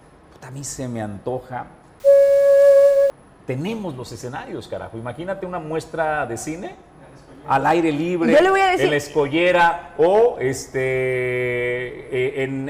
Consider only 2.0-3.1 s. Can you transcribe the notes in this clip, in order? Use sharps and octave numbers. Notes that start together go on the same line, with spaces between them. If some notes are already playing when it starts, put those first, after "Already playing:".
C#5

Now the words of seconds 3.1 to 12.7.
Tenemos los escenarios, carajo. Imagínate una muestra de cine al aire libre, Yo le voy a decir- en la escollera o este eh, en